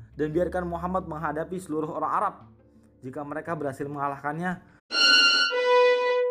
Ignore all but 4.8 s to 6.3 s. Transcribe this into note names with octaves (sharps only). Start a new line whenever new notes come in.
F6 F#6
B4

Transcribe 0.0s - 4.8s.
dan biarkan Muhammad menghadapi seluruh orang Arab jika mereka berhasil mengalahkannya,